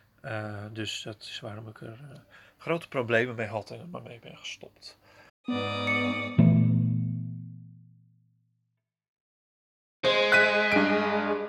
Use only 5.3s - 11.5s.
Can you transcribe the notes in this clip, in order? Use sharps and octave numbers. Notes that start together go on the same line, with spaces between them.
G#2 B3 D5 D#6
C#7
A#2 E3 A3 B3
G#3 C5
F#6 B6 D#7
G2 D7